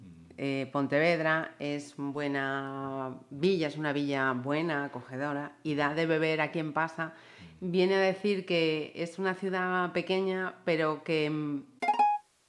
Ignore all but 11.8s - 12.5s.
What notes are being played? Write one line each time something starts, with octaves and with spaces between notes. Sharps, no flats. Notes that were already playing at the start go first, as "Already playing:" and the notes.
F5
G#5
A#5
G#5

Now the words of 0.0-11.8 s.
Eh, Pontevedra es buena villa, es una villa buena, acogedora, y da de beber a quien pasa. Viene a decir que es una ciudad pequeña, pero que mm,